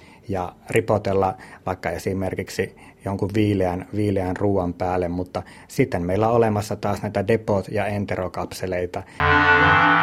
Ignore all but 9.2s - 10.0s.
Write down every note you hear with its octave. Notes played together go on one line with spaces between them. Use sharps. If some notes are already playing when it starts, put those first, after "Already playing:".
Already playing: F2 D3
D4
G2 E3